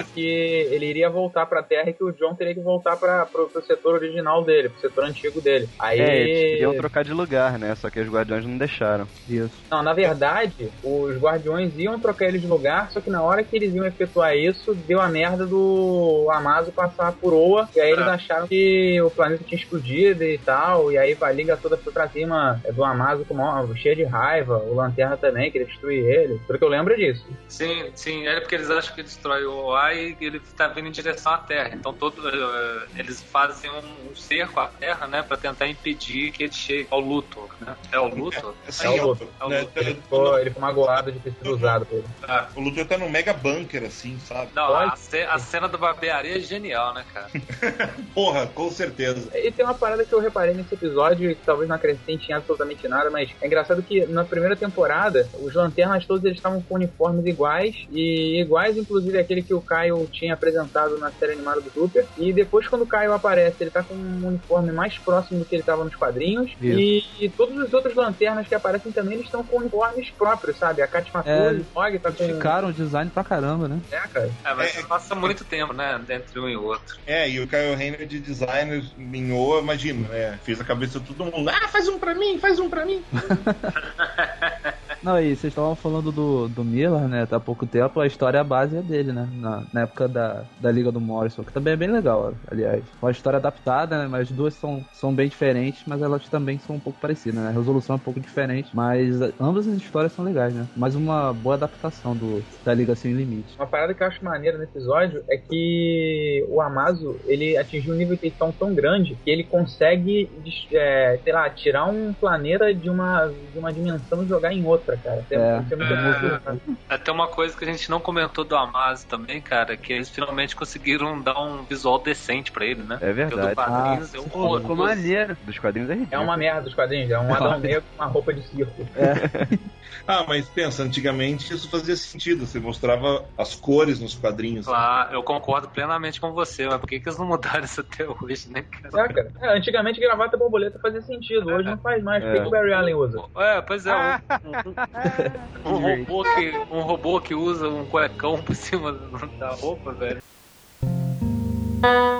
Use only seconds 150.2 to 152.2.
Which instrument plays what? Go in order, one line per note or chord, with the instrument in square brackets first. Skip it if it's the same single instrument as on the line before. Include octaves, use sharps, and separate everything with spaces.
[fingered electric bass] C3 F3
D#2 G#2 A#3
[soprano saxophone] B3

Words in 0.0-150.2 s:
e que ele iria voltar pra Terra e que o John teria que voltar pra, pro, pro setor original dele, pro setor antigo dele. Aí. É, eles queriam trocar de lugar, né? Só que os Guardiões não deixaram. Isso. Não, na verdade, os guardiões iam trocar eles de lugar, só que na hora que eles iam efetuar isso, deu a merda do Amazo passar por Oa, e aí eles acharam que o planeta tinha explodido e tal, e aí a liga toda foi pra cima é, do Amazo com uma, cheia de raiva, o Lanterna também, queria destruir ele, pelo que eu lembro disso. Sim, sim, é porque eles acham que destrói o OA e ele tá vindo em direção à Terra. Então todo, eh, eles fazem um, um cerco à Terra, né, pra tentar impedir que ele chegue ao Luthor, né? É o Luthor? Sim, É o é o- Luthor. né, Ele ficou, ele ficou magoado de ter sido usado por ele. O Luthor tá num mega bunker, assim, sabe? Não, a, ce- a cena da barbearia é genial, né, cara? Porra, com certeza. E tem uma parada que eu reparei nesse episódio, que talvez não acrescente em absolutamente nada, mas é engraçado que na primeira temporada, os lanternas todos eles estavam com uniformes iguais, e iguais inclusive aquele que o Caio tinha apresentado na série animada do Super. E depois quando o Caio aparece, ele tá com um uniforme mais próximo do que ele tava nos quadrinhos, e, e todos os outros lanternas que aparecem também, eles estão com uniformes próprios, sabe? A Kat É, Maturi, o Og tá com... Ficaram o design pra caramba, né? É, cara. É, mas passa muito tempo, né, entre um e outro. É, e o Kyle Rayner de designer em Oa, imagina, né? Fez a cabeça de todo mundo. Ah, faz um pra mim, faz um pra mim. Não, e vocês estavam falando do, do Miller, né? Há pouco tempo, a história base é dele, né? Na, na época da, da Liga do Morrison, que também é bem legal, aliás. Uma história adaptada, né? Mas as duas são, são bem diferentes, mas elas também são um pouco parecidas, né? A resolução é um pouco diferente, mas ambas as histórias são legais, né? Mais uma boa adaptação do, da Liga Sem Limite. Uma parada que eu acho maneira no episódio é que o Amazo ele atingiu um nível de tensão tão grande que ele consegue, é, sei lá, tirar um planeta de uma, de uma dimensão e jogar em outra, cara. Tem, É. tem muita É. coisa. Até uma coisa que a gente não comentou do Amazo também, cara, que eles finalmente conseguiram dar um visual decente pra ele, né? É Porque o verdade. do quadrinhos é Pô, horroroso. ficou maneiro. Dos quadrinhos é É ridículo. uma merda dos quadrinhos, é um Adão Negro com uma roupa de circo. Ah, mas pensa, antigamente isso fazia sentido. Você mostrava as cores nos quadrinhos. Claro, eu concordo plenamente com você, mas por que, que eles não mudaram isso até hoje, né, cara? É, cara. É, antigamente gravata borboleta fazia sentido, hoje não faz mais. Por que É. que o Barry Allen usa? É, pois é, um, um- um robô que, um robô que usa um cuecão por cima da roupa, velho.